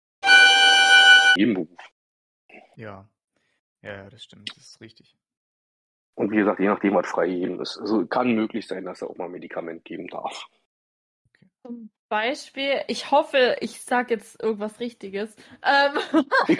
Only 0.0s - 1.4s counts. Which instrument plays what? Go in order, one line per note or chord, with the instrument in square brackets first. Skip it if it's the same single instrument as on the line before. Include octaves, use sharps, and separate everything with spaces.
[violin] G5 F#6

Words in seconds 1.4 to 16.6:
jedem Beruf. Ja, ja, das stimmt, das ist richtig. Und wie gesagt, je nachdem, was freigegeben ist. Also kann möglich sein, dass er auch mal Medikament geben darf. Zum Beispiel, ich hoffe, ich sage jetzt irgendwas Richtiges. Ähm, ich